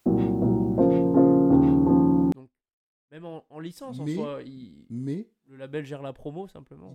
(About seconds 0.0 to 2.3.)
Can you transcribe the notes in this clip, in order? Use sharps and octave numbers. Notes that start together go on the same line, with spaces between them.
C2 A#2 F#3
C2 A#2 F#3
C#3 F3 A#3 F4 C5
C#3 F3 A#3 F4 C5
D#2 C#3 F3
D#2 C#3 F3